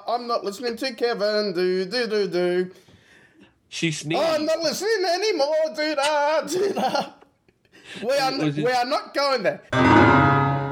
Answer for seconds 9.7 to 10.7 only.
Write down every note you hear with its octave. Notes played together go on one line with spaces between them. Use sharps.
C3
F2
G#2
E2
C#3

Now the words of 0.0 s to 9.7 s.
I'm not listening to Kevin. Do, do, do, do. She oh, sneezed. I'm not listening anymore. Do da, do da. We are, we are not going there.